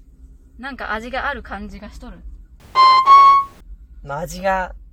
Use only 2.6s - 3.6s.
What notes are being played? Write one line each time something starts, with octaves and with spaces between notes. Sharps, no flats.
C6
C#6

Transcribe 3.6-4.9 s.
まあ、味が、